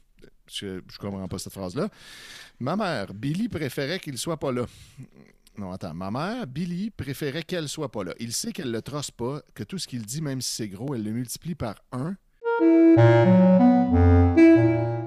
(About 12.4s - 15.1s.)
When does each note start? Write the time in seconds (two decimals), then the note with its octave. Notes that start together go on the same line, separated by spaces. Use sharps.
12.44 A#4
12.60 E4
12.96 A#2
13.25 F#3
13.59 B3
13.89 F2
14.37 E4
14.56 A#2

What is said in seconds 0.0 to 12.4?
Je, je comprends pas cette phrase-là. Ma mère, Billy préférait qu'il soit pas là. Non, attends. Ma mère, Billy, préférait qu'elle soit pas là. Il sait qu'elle le trosse pas, que tout ce qu'il dit, même si c'est gros, elle le multiplie par 1,